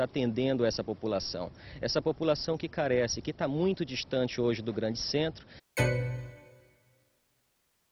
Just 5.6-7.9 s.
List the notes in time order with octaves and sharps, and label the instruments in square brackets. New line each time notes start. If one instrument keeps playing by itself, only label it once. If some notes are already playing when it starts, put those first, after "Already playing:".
[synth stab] G#1 B2 D4 B4 C5 C#7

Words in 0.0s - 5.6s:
atendendo essa população. Essa população que carece, que está muito distante hoje do grande centro